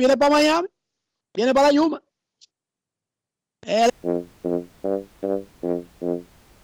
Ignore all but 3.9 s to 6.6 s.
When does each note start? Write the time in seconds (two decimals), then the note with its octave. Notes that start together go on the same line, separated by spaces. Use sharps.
4.04 F2
4.44 F2
4.84 G2
5.23 G2
5.63 F2
6.02 F2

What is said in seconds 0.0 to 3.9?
Viene para Miami, viene para la Yuma. El